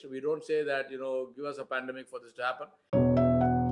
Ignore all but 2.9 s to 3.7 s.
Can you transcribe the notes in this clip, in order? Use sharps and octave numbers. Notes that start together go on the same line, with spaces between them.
E1 E2 B2 C#5
E5
F#5